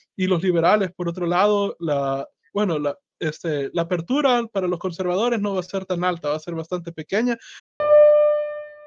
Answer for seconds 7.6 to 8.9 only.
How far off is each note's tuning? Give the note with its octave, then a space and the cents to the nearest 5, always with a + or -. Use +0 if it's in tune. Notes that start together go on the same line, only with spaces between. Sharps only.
D5 +25